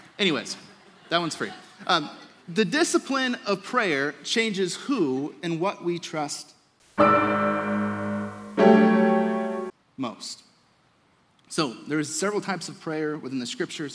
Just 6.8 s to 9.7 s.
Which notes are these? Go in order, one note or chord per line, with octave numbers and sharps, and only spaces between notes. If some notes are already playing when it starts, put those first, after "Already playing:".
G#1 G#2 D5 E6 D7
F#3 G3 A3 G4 C#5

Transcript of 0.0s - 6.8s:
Anyways, that one's free. Um, the discipline of prayer changes who and what we trust